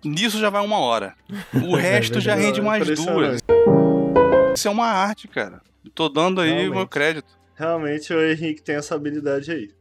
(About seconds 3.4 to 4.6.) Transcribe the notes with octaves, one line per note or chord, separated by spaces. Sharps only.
A#4
C#3 E3 G3
B4
C5